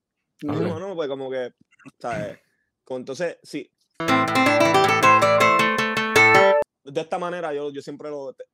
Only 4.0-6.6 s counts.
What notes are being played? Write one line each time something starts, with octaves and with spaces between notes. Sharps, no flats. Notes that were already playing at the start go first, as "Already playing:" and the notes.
Already playing: E3
A2 C4
A2
C4
A2 D4
E4
E3
G4
A2 A4
A2 C5
E3 D5
A3 C5
A3
A3
A3
A2 A4
G3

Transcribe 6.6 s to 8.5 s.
de esta manera yo, yo siempre lo...